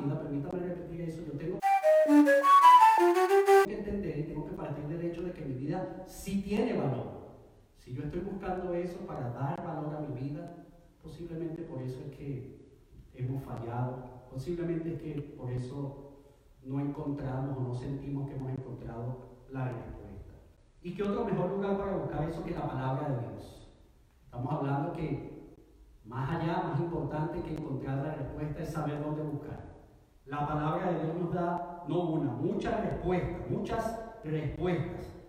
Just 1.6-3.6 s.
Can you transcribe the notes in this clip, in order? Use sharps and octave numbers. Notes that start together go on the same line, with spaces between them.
G5
D#5
D4
C#5
C#6
B5
A5
F4
F#4
G4
G4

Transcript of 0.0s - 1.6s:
vida, permítame repetir eso, yo tengo